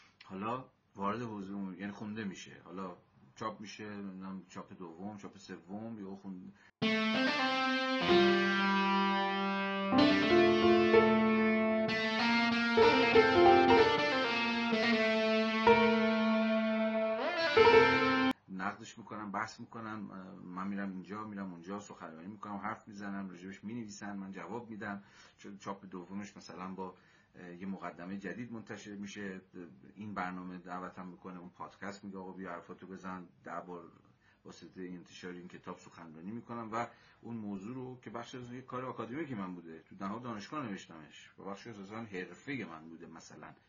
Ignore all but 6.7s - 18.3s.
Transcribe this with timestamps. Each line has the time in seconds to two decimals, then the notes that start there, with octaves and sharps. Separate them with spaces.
6.82 A3
7.14 C4
7.27 D4
7.39 C4
8.01 F3
8.08 G3 F4
9.92 C4
9.98 A3 D4
10.10 G3
10.22 A3
10.30 F4
10.62 F4
10.93 A4
11.89 A3
12.19 A#3
12.52 A#3
12.77 A4
12.82 D4 A#4
12.92 C4
13.03 A#3
13.14 C4 A4
13.35 F4
13.46 G4
13.68 C4 A#4
13.77 D4 A4
13.98 D4
14.12 C4
14.24 A#3
14.73 A3
14.83 A#3
14.93 A3
15.67 A#4
17.26 F4
17.37 E4
17.47 D4
17.56 C4 A4
17.65 A#4
17.73 A4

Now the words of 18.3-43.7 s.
نقدش می‌کنم بحث می‌کنم من میرم اینجا میرم اونجا سخنرانی می‌کنم حرف می‌زنم راجبش می‌نویسن من جواب میدم. چاپ دومش مثلا با یه مقدمه جدید منتشر میشه. این برنامه دعوتم می‌کنه اون پادکست میگه آقا بیا حرفاتو بزن. ده بار واسطه انتشار این کتاب سخنرانی می‌کنم و اون موضوع رو که بخش از یک کار آکادمیکی من بوده تو دهها دانشگاه نوشتمش و بخش از اصلا حرفه من بوده مثلا.